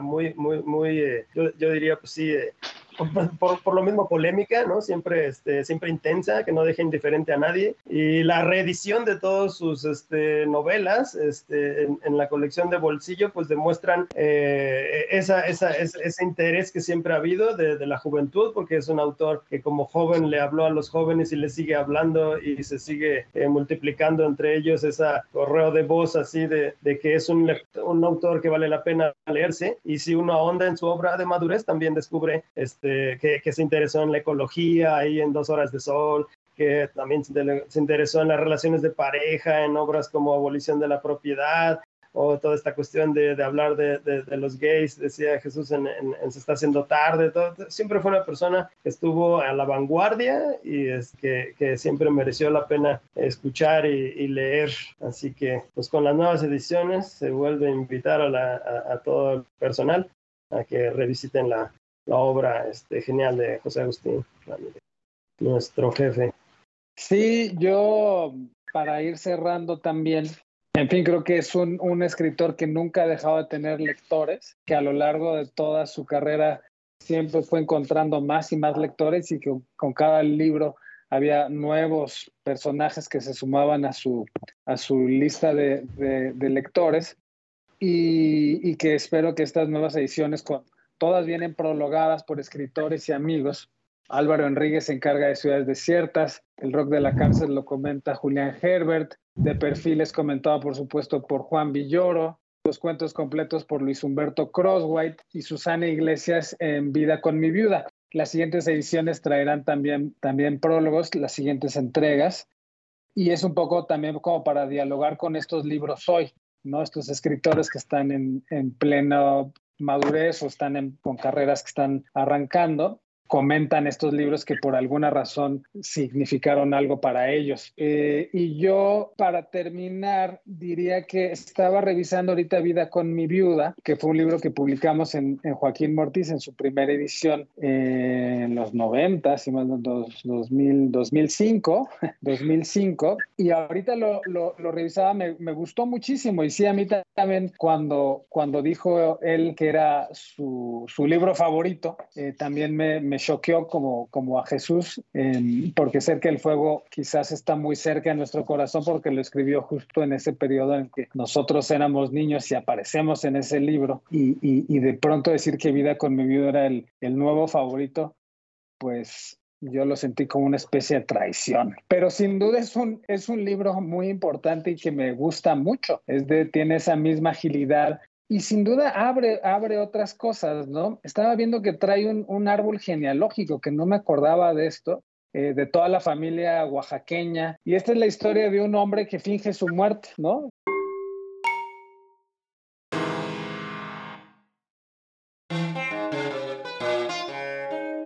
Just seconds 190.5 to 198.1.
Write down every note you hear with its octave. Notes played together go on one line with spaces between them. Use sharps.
G4
A#5 C#7
G#2 C3 D#3 E3 G#3 E4
E3
C4
G#2
C#3
C3
B4
A#2
F4
C#3
D#4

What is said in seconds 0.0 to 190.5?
muy muy, muy, muy, eh, yo, yo, diría, pues sí, eh, por, por, lo mismo polémica, ¿no? Siempre, este, siempre intensa, que no deja indiferente a nadie. Y la reedición de todas sus este, novelas este, en, en, la colección de bolsillo, pues demuestran eh, esa, esa, ese, interés que siempre ha habido de, de, la juventud, porque es un autor que como joven le habló a los jóvenes y le sigue hablando y se sigue eh, multiplicando entre ellos esa correo de voz así de, de que es un, un autor que vale la pena leerse. Y si uno ahonda en su obra de madurez, también descubre este, este, que, se interesó en la ecología, ahí en Dos Horas de Sol, que también se interesó en las relaciones de pareja, en obras como Abolición de la Propiedad, o toda esta cuestión de, hablar de, los gays, decía Jesús en, Se está haciendo tarde, todo, siempre fue una persona que estuvo a la vanguardia y es que, que siempre mereció la pena escuchar y, leer. Así que, pues con las nuevas ediciones se vuelve a invitar a, a todo el personal a que revisiten la, la obra este, genial de José Agustín nuestro jefe. Sí, yo para ir cerrando también, en fin, creo que es un, un, escritor que nunca ha dejado de tener lectores, que a lo largo de toda su carrera siempre fue encontrando más y más lectores y que con cada libro había nuevos personajes que se sumaban a su, a su lista de, de, lectores y, y, que espero que estas nuevas ediciones con, Todas vienen prologadas por escritores y amigos. Álvaro Enríguez se encarga de Ciudades Desiertas, el rock de la cárcel lo comenta Julián Herbert, de perfiles comentado por supuesto por Juan Villoro, los cuentos completos por Luis Humberto Crosswhite y Susana Iglesias en Vida con mi viuda. Las siguientes ediciones traerán también, también prólogos, las siguientes entregas, y es un poco también como para dialogar con estos libros hoy, ¿no? Estos escritores que están en, en pleno madurez o están con carreras que están arrancando comentan estos libros que por alguna razón significaron algo para ellos. Eh, y yo, para terminar, diría que estaba revisando ahorita Vida con mi viuda, que fue un libro que publicamos en, Joaquín Mortis en su primera edición en los 90, si más no, 2000, 2005, 2005, y ahorita lo, lo, revisaba, me, me, gustó muchísimo, y sí, a mí también cuando, cuando dijo él que era su, su libro favorito, eh, también me me choqueó como, como a Jesús, porque cerca el fuego quizás está muy cerca de nuestro corazón porque lo escribió justo en ese periodo en que nosotros éramos niños y aparecemos en ese libro y, y, de pronto decir que Vida con mi vida era el, el nuevo favorito, pues yo lo sentí como una especie de traición. Pero sin duda es un, es un libro muy importante y que me gusta mucho. Es de, tiene esa misma agilidad y sin duda abre, abre otras cosas, ¿no? Estaba viendo que trae un, un árbol genealógico, que no me acordaba de esto, eh, de toda la familia oaxaqueña. Y esta es la historia de un hombre que finge su muerte, ¿no?